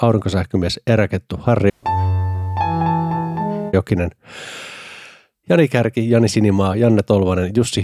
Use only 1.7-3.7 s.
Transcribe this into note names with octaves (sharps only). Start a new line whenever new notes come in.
F#2 A5
A5
E3 G#5
G#5
A5
A5
G#3 A5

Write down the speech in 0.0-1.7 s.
Aurinkosähkömies, Eräkettu, Harri